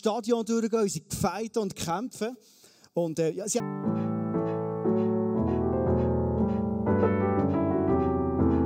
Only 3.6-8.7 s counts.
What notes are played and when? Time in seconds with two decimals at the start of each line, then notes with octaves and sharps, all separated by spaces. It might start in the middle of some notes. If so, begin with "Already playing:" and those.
Already playing: D3 G3 A4
3.83 A2 E3 G3
4.34 A2 E3 A3
4.85 A2 F#3 A3
5.35 E2 B2 A3 E4
5.47 F#4
5.61 G4
5.73 C5
5.86 E2 B2 F#3 A3
6.36 A2 G3
6.86 G2 F#3 A3 B4
7.03 A4
7.20 G4
7.37 F#2 D3 G3
7.54 E4
7.71 F#4
7.87 E2 C3 F#3 G4
8.38 E2 C3 E3 A3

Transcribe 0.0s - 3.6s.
Stadion durchgehen, wie sie fighten und kämpfen. Und äh, ja, sie,